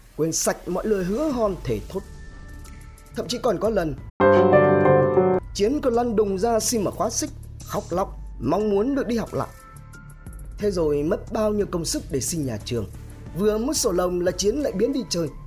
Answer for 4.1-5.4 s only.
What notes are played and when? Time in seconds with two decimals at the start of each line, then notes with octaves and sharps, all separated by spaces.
4.20 G2 C5
4.37 F#3
4.52 D3 D5
4.69 G2
4.85 D3 C5
5.01 D3
5.17 F#3